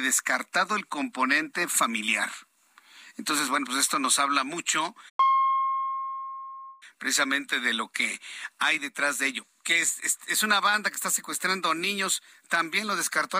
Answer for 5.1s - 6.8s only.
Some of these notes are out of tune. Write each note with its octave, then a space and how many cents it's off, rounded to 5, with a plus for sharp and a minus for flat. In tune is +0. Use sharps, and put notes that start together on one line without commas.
C6 +40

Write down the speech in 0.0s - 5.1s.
descartado el componente familiar. Entonces, bueno, pues esto nos habla mucho